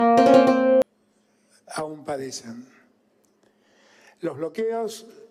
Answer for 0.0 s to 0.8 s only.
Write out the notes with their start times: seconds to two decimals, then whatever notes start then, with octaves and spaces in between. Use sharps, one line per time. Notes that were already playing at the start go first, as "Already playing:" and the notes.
Already playing: A#3
0.17 C4
0.26 C#4
0.34 C4
0.47 C4